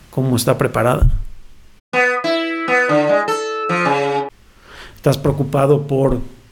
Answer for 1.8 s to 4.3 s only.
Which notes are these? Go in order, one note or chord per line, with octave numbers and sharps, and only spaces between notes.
B3
E4
B3
D3
G#3
A4
F3
C#3